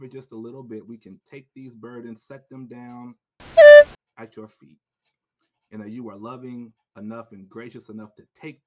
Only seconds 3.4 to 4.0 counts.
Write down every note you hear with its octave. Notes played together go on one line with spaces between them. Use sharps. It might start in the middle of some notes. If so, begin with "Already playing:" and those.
E5
D5